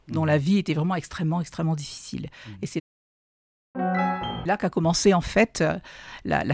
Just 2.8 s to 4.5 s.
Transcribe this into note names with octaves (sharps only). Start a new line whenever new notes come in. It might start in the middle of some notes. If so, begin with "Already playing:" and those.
F#3 C4 F#4
G#5 E6 B6
E1 A#1 G7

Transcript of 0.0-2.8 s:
dont la mmh. vie était vraiment extrêmement, extrêmement difficile. Mmh. Et c'est